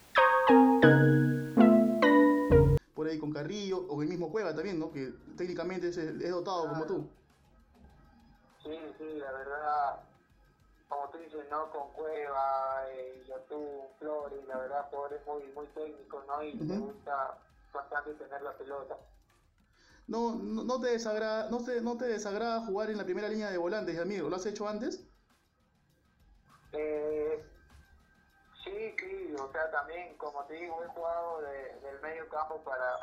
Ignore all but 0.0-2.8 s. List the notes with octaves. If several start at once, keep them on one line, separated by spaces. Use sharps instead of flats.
C5 A#5 C#6 D#6 G6 G#6
C4 A#4 G#5 A#5
C#3 B3 D#4 A#4 F#6 G#6
A3 B3 F4 E5
D4 B4 B5 A#6
G1 E2 C#3 A#4